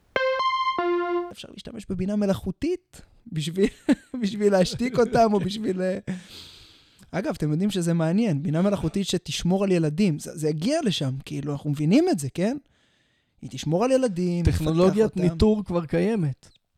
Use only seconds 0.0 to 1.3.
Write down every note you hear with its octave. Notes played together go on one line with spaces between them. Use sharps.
C5
C6
F4